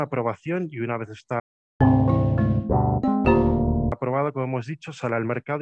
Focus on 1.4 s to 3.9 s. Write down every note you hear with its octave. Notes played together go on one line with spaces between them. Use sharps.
D2 G#2 C3 C4
E3 E4
G#3 A3 E4
D2 G2 B2
G#3 C4 D5
D#1 D2 A#3 F4 G4 C5